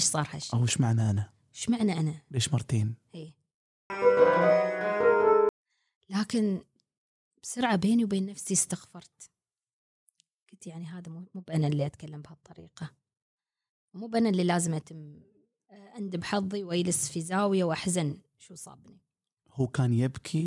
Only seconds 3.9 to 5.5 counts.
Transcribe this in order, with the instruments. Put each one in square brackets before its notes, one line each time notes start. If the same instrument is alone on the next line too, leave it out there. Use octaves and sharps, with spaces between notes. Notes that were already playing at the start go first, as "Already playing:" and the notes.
Already playing: [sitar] G3
[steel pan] B4
[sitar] D#3 [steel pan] B4
[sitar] E3 [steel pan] C5
[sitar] F3
[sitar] F#3 [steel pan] D#5
[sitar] G#3
[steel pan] A#4
A4